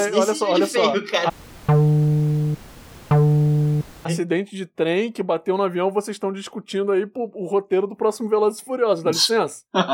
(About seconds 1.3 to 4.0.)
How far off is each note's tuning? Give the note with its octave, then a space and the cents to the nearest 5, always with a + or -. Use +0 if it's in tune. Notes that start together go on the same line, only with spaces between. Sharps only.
D3 +45
D3 +30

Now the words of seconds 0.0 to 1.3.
aí, olha só, olha só. feio, cara.